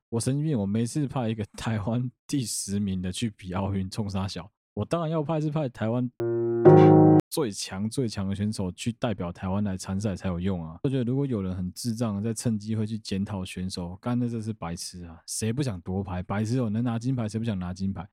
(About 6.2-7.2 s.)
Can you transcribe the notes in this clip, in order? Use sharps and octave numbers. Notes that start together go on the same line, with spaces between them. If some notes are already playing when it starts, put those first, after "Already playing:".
Already playing: A#2
G#2 D#3 F#3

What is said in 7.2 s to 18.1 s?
最强最强的选手去代表台湾来参赛才有用啊！我觉得如果有人很智障，在趁机会去检讨选手，干的这是白痴啊！谁不想夺牌？白痴哦，能拿金牌，谁不想拿金牌？